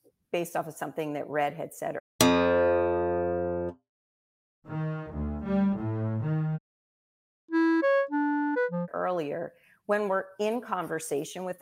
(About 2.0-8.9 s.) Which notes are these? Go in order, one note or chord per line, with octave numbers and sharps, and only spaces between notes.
F2 F3
D#3
D2
G3
A2
D#3
E4
C#5
D4
B4
F3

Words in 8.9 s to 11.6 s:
earlier, when we're in conversation with